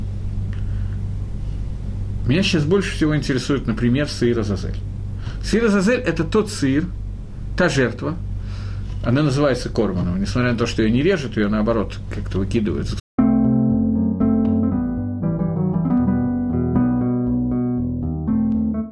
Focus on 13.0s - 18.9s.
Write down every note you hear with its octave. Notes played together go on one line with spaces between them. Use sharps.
C2 A3 C4
C3
F#1
F#2
F#1 A3 C4
F#2
C4
A1 G3 B3
G2
A1 E3 G3
E3 G3
G2
D#3 F#3
F#1 E3 G3
C4
G3 B3
E2 B2
G3 B3
F#1
E2 B2
B1 G3 B3
B2
B1
B2
E1
D#2
E1 A3 C4
D#2
A3